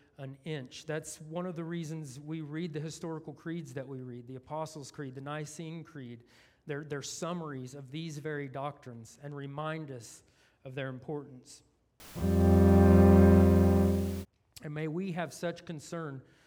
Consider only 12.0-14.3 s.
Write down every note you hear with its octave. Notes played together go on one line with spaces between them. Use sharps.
F2 G3